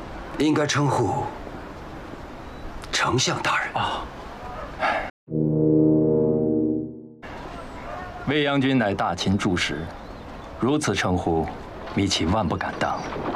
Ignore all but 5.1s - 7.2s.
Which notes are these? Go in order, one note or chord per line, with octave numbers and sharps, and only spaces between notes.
D#2 B2 D#3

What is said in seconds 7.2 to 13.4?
未央君乃大秦柱石，如此称呼，米启万不敢当。